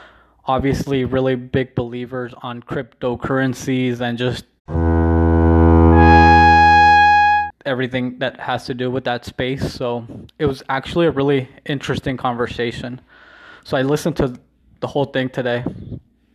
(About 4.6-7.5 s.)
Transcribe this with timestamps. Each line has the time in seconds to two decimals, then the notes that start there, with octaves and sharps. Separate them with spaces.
4.71 E2
5.93 G#5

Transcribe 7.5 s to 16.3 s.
everything that has to do with that space. So it was actually a really interesting conversation. So I listened to the whole thing today.